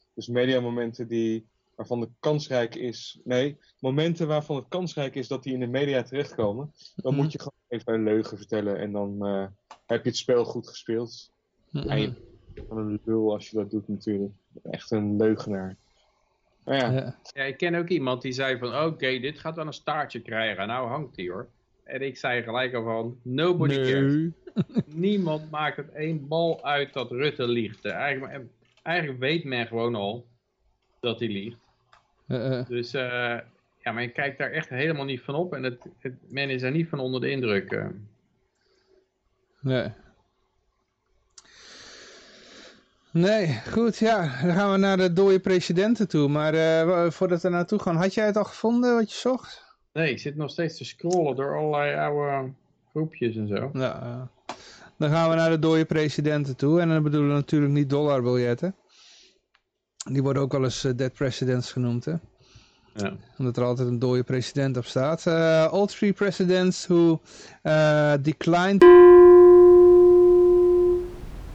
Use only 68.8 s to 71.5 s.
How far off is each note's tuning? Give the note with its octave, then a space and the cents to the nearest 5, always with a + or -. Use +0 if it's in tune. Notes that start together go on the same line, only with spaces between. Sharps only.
F4 +30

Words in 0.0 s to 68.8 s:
dus mediamomenten die, waarvan de kansrijk is, nee, momenten waarvan het kansrijk is dat die in de media terechtkomen, dan Mhm. moet je gewoon even een leugen vertellen en dan eh, heb je het spel goed gespeeld. En je gewoon een lul als je dat doet natuurlijk. Echt een leugenaar. Maar ja, Ja. Ja, ik ken ook iemand die zei van, oké, dit gaat wel een staartje krijgen. Nou hangt die hoor. En ik zei gelijk al van, nobody cares. Niemand maakt het één bal uit dat Rutte liegt. Eigenlijk, eigenlijk weet men gewoon al dat hij liegt. Dus eh, ja, maar je kijkt daar echt helemaal niet van op. En het, het, men is er niet van onder de indruk. eh. Nee. Nee, goed, ja. Dan gaan we naar de dode presidenten toe. Maar eh, voordat we naartoe gaan, had jij het al gevonden wat je zocht? Nee, ik zit nog steeds te scrollen door allerlei oude groepjes en zo. Ja. eh. dan gaan we naar de dode presidenten toe. En dan bedoelen we natuurlijk niet dollarbiljetten. Die worden ook wel eens eh, dead presidents genoemd, hè. Ja. Omdat er altijd een dode president op staat. All three presidents who declined